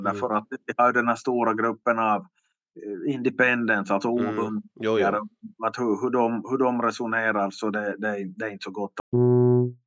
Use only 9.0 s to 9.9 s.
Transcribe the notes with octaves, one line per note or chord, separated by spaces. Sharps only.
B2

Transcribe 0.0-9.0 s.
där mm. att vi har den här stora gruppen av eh, independence, alltså obundna. Mm. Att hur, hur, de, hur de resonerar så det, det, det är inte så gott